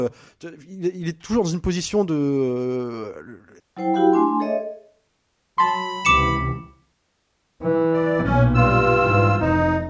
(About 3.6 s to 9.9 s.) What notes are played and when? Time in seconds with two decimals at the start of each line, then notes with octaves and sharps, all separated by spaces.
3.77 F#3 E4 C5 G5
3.94 E4 F#4 G4 F5 G5 B5
4.12 A3 D4 G#5 C6
4.39 G#4 A4 C#5 D#5 E5
5.58 F#3 A5 B5 C6
6.05 C#2 C3 E3 D6 C#7 E7
7.62 E3
7.93 D5
8.24 B1 A#2 C#4
8.55 G2 F4 E6
9.00 G#2 E3
9.41 F1 D#4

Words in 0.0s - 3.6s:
oui. euh, il, est- il est toujours dans une position de. euh,